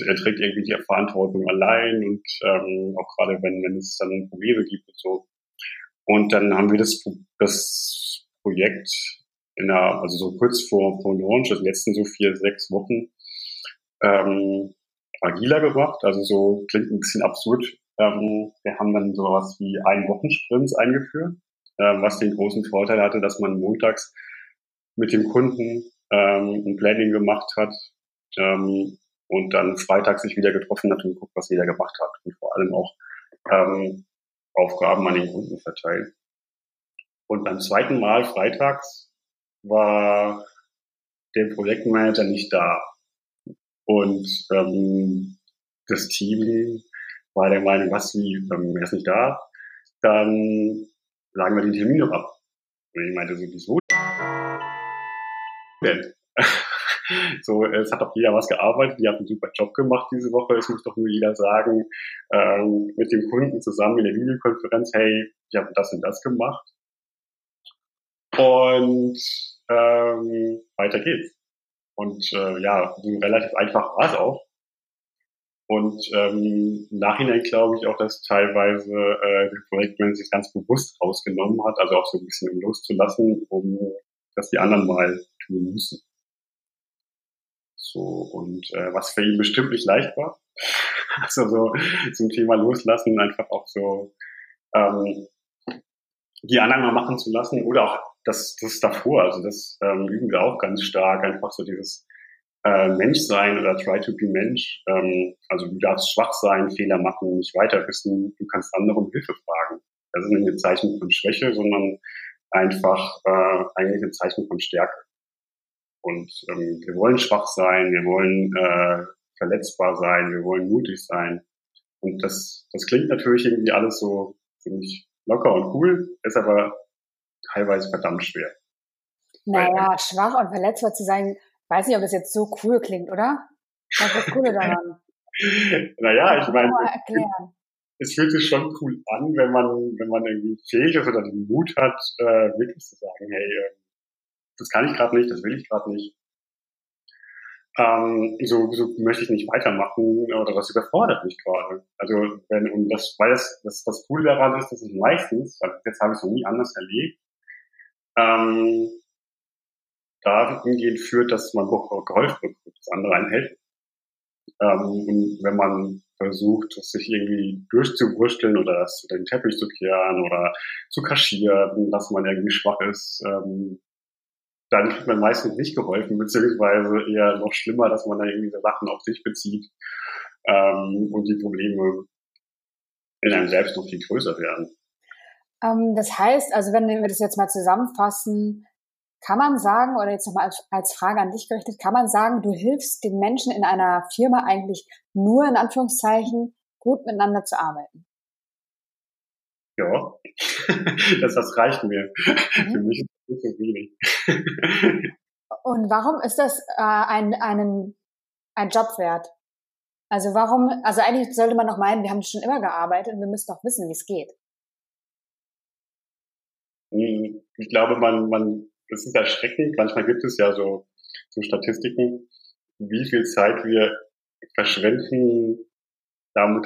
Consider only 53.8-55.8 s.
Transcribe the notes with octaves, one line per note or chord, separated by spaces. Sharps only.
D#3 F#3 B6
C#3 E4 A#4
A5 B5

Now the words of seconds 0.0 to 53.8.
er trägt irgendwie die Verantwortung allein und ähm, auch gerade wenn, wenn es dann Probleme gibt und so. Und dann haben wir das, das Projekt in der, also so kurz vor, vor Launch, also letzten so vier, sechs Wochen, ähm, agiler gemacht. Also so klingt ein bisschen absurd. Ähm, wir haben dann sowas wie ein Wochensprints eingeführt, äh, was den großen Vorteil hatte, dass man montags mit dem Kunden ähm, ein Planning gemacht hat ähm, und dann Freitag sich wieder getroffen hat und geguckt, was jeder gemacht hat und vor allem auch ähm, Aufgaben an den Kunden verteilt. Und beim zweiten Mal freitags war der Projektmanager nicht da. Und ähm, das Team war der Meinung, was, wie, ähm, er ist nicht da, dann sagen wir den Termin noch ab. Und ich meinte so, wieso